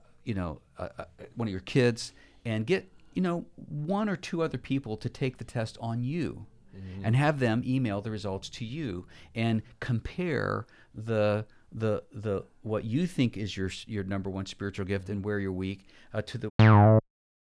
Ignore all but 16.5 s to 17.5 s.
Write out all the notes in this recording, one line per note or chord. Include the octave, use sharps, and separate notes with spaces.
A2
G#2
A2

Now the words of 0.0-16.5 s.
you know, one of your kids, and get you know, one or two other people to take the test on you. And have them email the results to you and compare the the the what you think is your your number one spiritual gift and where you're weak uh, to the